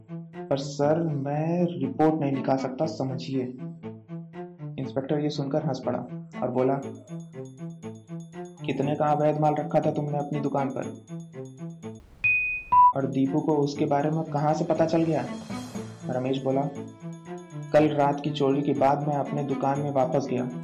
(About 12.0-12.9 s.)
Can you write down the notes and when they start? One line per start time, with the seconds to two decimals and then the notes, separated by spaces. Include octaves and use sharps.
12.24 D#7
12.72 B5